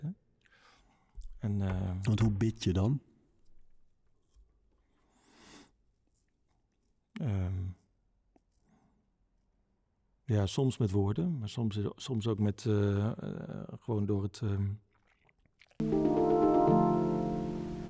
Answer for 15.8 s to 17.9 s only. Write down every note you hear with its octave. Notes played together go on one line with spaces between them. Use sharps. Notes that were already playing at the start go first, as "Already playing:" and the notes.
Already playing: D#3 A3
D#4 G4
D4 F4
F4 A4
F4 A4
D#4 G4
D4 F4
D3 F3 A3 F4 A4